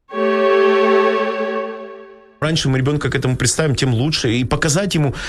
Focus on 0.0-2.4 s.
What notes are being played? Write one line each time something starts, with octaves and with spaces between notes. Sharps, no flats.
A3 G4 C#5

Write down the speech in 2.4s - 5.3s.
раньше мы ребенка к этому представим, тем лучше. И показать ему,